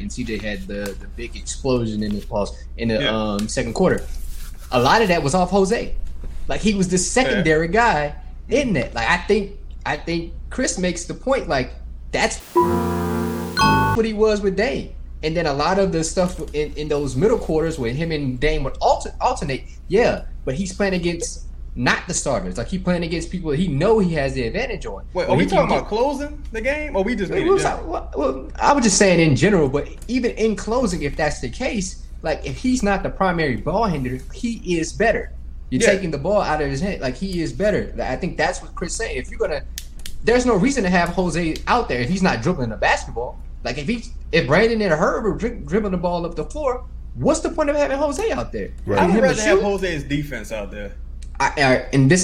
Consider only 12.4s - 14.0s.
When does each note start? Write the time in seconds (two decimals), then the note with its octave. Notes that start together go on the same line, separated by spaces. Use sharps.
12.56 F2 A#3 F4 B5
13.57 G#1 G2 A5 C#6 F#6